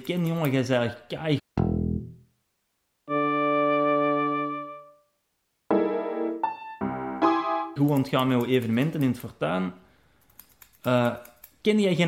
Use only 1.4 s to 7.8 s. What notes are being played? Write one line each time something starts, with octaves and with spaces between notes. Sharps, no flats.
E1
D3 D5
G3 A#3 D#4 E4 G#4 A4
A5
C2
E4 G4 G#5 C6 D6 D#6